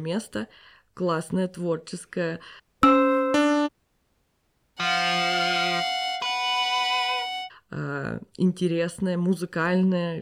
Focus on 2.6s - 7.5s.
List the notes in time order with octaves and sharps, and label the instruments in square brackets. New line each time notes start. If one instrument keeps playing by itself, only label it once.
[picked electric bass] C#4 [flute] C5 [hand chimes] E6
[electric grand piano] D4
[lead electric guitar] F3 [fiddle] F5 F#5
[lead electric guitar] B4 [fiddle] F#5